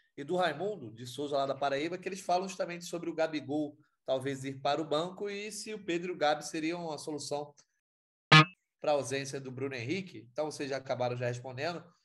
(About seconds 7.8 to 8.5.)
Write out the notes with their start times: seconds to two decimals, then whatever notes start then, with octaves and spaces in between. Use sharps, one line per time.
8.33 D#3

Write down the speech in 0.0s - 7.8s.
e do Raimundo de Souza lá da Paraíba, que eles falam justamente sobre o Gabigol talvez ir para o banco e se o Pedro e o Gabi seriam a solução